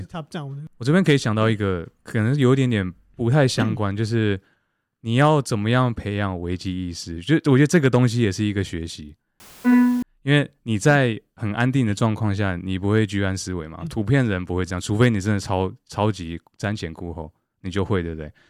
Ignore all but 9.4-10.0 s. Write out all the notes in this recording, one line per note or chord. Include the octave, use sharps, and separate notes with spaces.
B3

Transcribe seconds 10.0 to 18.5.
因为你在很安定的状况下，你不会居安思危嘛。图片人不会这样，除非你真的超超级瞻前顾后，你就会，对不对？